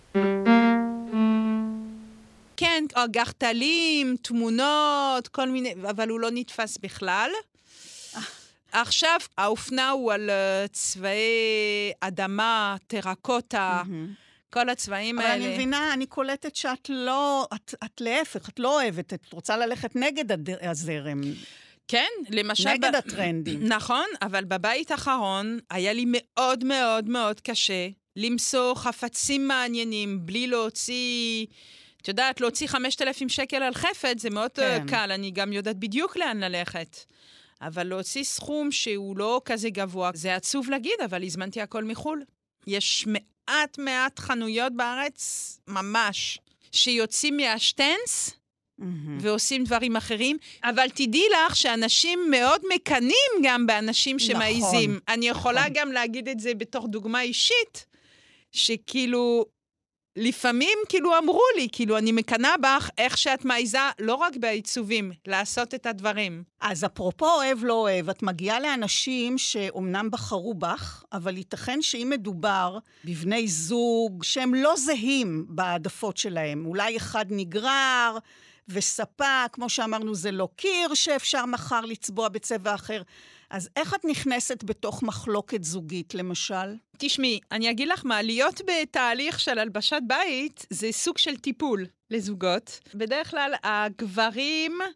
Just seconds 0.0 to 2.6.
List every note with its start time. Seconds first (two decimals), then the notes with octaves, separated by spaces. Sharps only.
0.15 G3
0.46 A#3
1.10 A3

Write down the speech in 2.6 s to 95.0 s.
כן, גחטלים, תמונות, כל מיני, אבל הוא לא נתפס בכלל. עכשיו האופנה הוא על אה, צבעי אדמה, טרקוטה. כל הצבעים אבל האלה. אבל אני מבינה, אני קולטת שאת לא, את, את להפך, את לא אוהבת, את רוצה ללכת נגד הד... הזרם. כן, למשל... נגד ב... הטרנדים. נכון, אבל בבית האחרון היה לי מאוד מאוד מאוד קשה למצוא חפצים מעניינים בלי להוציא... את יודעת, להוציא 5,000 שקל על חפץ זה מאוד אה, כן. קל, אני גם יודעת בדיוק לאן ללכת. אבל להוציא סכום שהוא לא כזה גבוה, זה עצוב להגיד, אבל הזמנתי הכל מחו"ל. יש מעט מעט חנויות בארץ, ממש, שיוצאים מהשטנס ועושים דברים אחרים, אבל תדעי לך שאנשים מאוד מקנאים גם באנשים שמעיזים. נכון, אני יכולה נכון. גם להגיד את זה בתור דוגמה אישית, שכאילו, לפעמים כאילו אמרו לי, כאילו, אני מקנאה בך איך שאת מעיזה, לא רק בעיצובים, לעשות את הדברים. אז אפרופו אוהב לא אוהב, את מגיעה לאנשים שאומנם בחרו בך, אבל ייתכן שאם מדובר בבני זוג שהם לא זהים בהעדפות שלהם, אולי אחד נגרר וספה, כמו שאמרנו, זה לא קיר שאפשר מחר לצבוע בצבע אחר. אז איך את נכנסת בתוך מחלוקת זוגית, למשל? תשמעי, אני אגיד לך מה, להיות בתהליך של הלבשת בית זה סוג של טיפול לזוגות. בדרך כלל הגברים